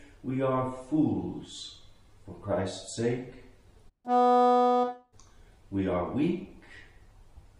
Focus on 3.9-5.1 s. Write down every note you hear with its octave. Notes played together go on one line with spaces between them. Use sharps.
B3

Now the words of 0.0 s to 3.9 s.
we are fools for Christ's sake.